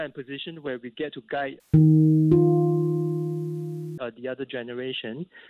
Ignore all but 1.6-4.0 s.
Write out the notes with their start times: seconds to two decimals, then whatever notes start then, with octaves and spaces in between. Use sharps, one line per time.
1.74 D#3
2.32 F4